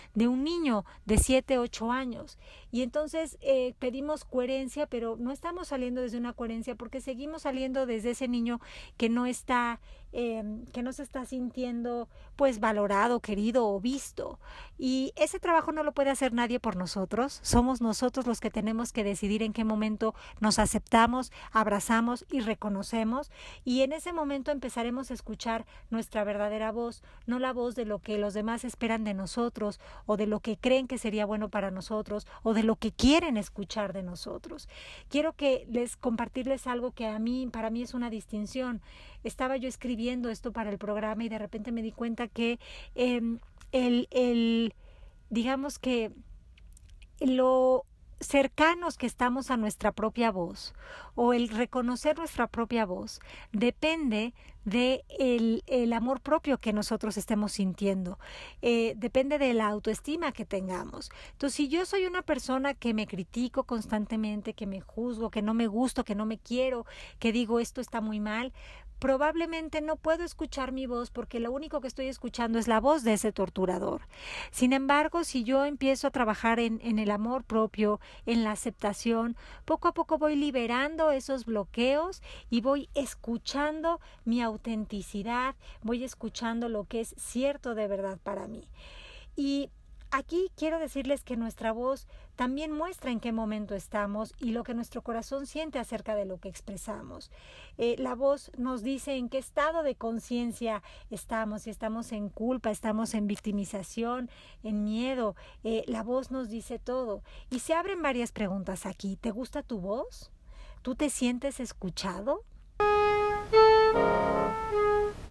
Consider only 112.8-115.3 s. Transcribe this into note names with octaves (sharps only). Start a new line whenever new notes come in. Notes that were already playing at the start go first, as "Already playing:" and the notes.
Already playing: G#4
A4
F#2 C#3 F3 G#3 A#4
A4
G#4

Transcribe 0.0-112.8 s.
de un niño de 7, 8 años. Y entonces eh, pedimos coherencia, pero no estamos saliendo desde una coherencia porque seguimos saliendo desde ese niño que no está Em, que no se está sintiendo pues valorado, querido o visto. Y ese trabajo no lo puede hacer nadie por nosotros. Somos nosotros los que tenemos que decidir en qué momento nos aceptamos, abrazamos y reconocemos. Y en ese momento empezaremos a escuchar nuestra verdadera voz, no la voz de lo que los demás esperan de nosotros o de lo que creen que sería bueno para nosotros o de lo que quieren escuchar de nosotros. Quiero que les compartirles algo que a mí, para mí es una distinción. Estaba yo escribiendo esto para el programa y de repente me di cuenta que em, el, el, digamos que lo cercanos que estamos a nuestra propia voz o el reconocer nuestra propia voz depende de el, el amor propio que nosotros estemos sintiendo eh, depende de la autoestima que tengamos. Entonces si yo soy una persona que me critico constantemente que me juzgo que no me gusto que no me quiero que digo esto está muy mal probablemente no puedo escuchar mi voz porque lo único que estoy escuchando es la voz de ese torturador. Sin embargo, si yo empiezo a trabajar en, el amor propio, en la aceptación, poco a poco voy liberando esos bloqueos y voy escuchando mi autenticidad, voy escuchando lo que es cierto de verdad para mí. Y Aquí quiero decirles que nuestra voz también muestra en qué momento estamos y lo que nuestro corazón siente acerca de lo que expresamos. Eh, la voz nos dice en qué estado de conciencia estamos, si estamos en culpa, estamos en victimización, en miedo. Eh, la voz nos dice todo. Y se abren varias preguntas aquí. ¿Te gusta tu voz? ¿Tú te sientes escuchado?